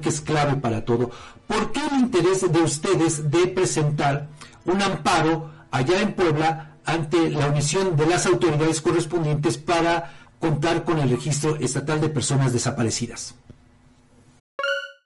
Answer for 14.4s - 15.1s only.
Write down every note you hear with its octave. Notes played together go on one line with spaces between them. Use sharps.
C#5 F6 F#6